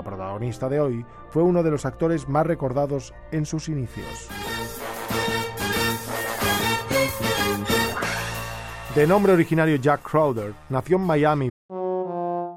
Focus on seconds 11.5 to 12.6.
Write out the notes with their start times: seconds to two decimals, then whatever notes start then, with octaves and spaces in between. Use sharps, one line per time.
11.71 F#3
12.05 F3